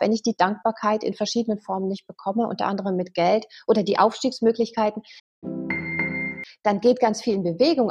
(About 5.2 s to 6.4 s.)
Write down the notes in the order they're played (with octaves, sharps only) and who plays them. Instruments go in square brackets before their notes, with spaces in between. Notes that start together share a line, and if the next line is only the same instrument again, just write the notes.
[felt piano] E3 G3 C4 E4
[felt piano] E2 [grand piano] C7
[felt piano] E3 G3 C4 E4 [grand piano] C7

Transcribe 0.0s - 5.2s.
wenn ich die Dankbarkeit in verschiedenen Formen nicht bekomme, unter anderem mit Geld oder die Aufstiegsmöglichkeiten.